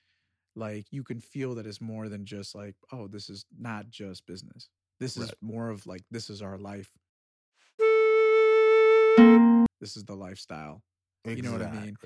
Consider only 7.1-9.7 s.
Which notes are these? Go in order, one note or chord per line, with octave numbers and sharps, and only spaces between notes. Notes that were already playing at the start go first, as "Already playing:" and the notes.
A4
A#3 C4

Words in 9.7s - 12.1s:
This is the lifestyle you know what I mean?